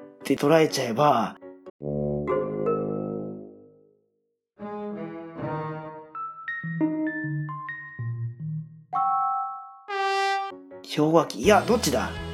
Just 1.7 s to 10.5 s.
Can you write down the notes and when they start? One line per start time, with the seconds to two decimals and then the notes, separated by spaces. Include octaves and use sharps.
1.81 D2
2.28 G#1 F#4 G#4 C5
2.66 A#4
4.59 G#3
4.94 E3
5.40 D#3
6.15 E6
6.48 A#6
6.64 E3
6.81 D#4
7.07 A6
7.24 D3
7.49 C6
7.69 A#6
7.99 A#2
8.40 D#3
8.93 F#5 G5 C#6 E6
9.90 G4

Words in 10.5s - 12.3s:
氷河期いやどっちだ？